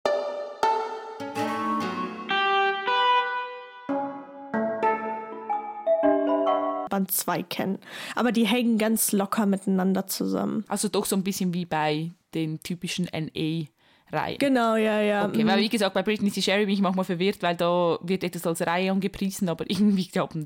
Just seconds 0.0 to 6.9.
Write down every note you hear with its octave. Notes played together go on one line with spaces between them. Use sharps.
D5
A4
C#4
A3 D4 D#4 G#5
C#6
F#3 B3 F4
G4
B4
C#4
A3
A4
F4
G#5 D#6
E5
D4 G4 D#5 C6
C5 E5 B5
D#5 F5 F#5 C#6 E6